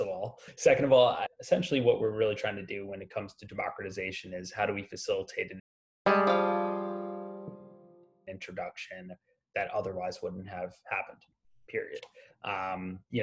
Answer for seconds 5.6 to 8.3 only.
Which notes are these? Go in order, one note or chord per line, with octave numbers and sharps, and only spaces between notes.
G3 G#3 G#4 A5
F3 F5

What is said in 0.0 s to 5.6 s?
of all. Second of all essentially what we're really trying to do when it comes to democratization is how do we facilitate an